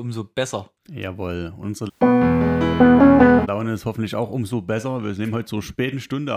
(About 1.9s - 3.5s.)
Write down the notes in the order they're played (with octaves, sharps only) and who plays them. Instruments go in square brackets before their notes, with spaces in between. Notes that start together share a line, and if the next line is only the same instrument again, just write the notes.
[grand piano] B2 [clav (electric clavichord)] B3
[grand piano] E2
G#3
E4
[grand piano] B2 [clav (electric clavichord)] B3
[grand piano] E2 [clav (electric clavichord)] C#4
[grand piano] G#3 [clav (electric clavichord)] B3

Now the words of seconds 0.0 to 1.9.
umso besser. Jawohl, unsere